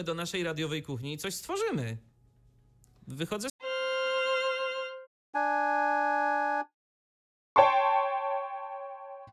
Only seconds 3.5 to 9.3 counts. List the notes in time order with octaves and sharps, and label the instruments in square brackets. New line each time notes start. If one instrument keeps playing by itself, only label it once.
[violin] C5 F6
[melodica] D4 G#5
[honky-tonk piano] C#5 G5 A5 C6 C#6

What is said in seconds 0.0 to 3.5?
do naszej radiowej kuchni i coś stworzymy. Wychodzę